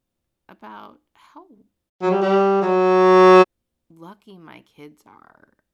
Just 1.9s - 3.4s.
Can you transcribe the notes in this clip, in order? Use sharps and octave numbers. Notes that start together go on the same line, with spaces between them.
F#3
G3
G3
F#3